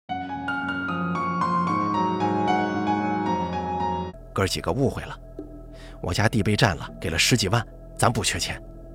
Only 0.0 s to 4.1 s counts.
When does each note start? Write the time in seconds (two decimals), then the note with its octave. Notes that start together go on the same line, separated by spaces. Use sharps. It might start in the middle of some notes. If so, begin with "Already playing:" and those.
0.09 F#2 F#5
0.29 G#5
0.35 F#2
0.48 F6
0.62 F#2
0.68 F6
0.88 F3 D#6
1.15 F3 C#6
1.41 F3 C6
1.67 G#2 C#6
1.94 F#3 A#5
2.20 G#2 G#5
2.46 G#2 F#5
2.73 G#2
2.87 G#5
3.00 F#3
3.26 F2 A#5
3.53 F#3 G#5
3.79 F2 A#5